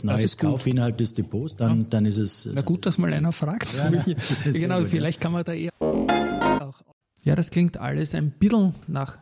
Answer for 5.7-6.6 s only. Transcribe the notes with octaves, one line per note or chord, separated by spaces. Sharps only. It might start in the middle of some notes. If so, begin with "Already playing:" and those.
D#2
F1
D2 F4 G#4 F5
G1
G#1 D#4 F4 A#4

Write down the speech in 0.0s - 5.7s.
Neues kaufe innerhalb des Depots, dann, dann ist es, Na gut, dass mal einer fragt. Ja, na, genau, vielleicht kann man da eh